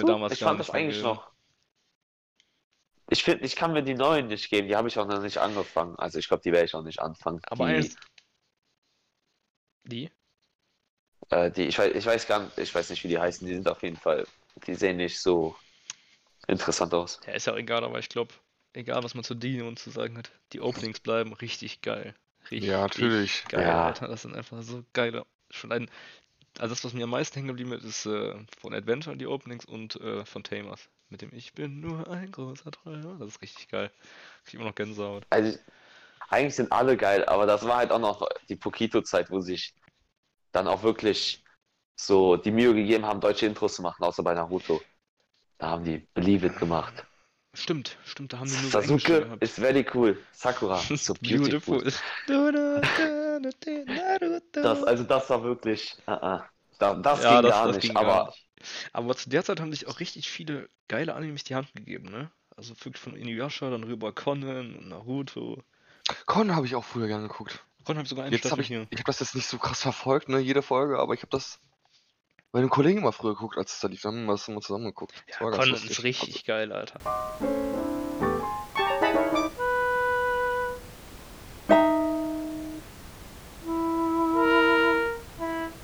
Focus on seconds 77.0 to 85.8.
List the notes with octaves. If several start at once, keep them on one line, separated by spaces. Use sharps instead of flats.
D#5 F#5 C6 D6
A3 C#4 C5 C#5
C4 D4 E4
E1 A3 B3 G4 C#6 A6
G#5 C6
G4 A5 C#6
C#5 A5 A#5
E4 G#4 D#5 F#5 A5 B5
D#4 E4 A#4 C#5
D#4 E4 D6
B4
D#4 E5 A#5
E4
A#4
E4